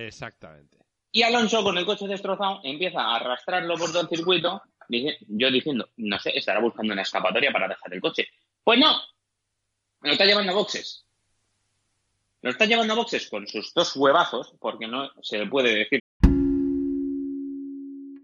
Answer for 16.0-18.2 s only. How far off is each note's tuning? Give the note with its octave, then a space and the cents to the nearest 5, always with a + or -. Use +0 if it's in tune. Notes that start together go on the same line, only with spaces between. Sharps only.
C#4 +0 F4 +0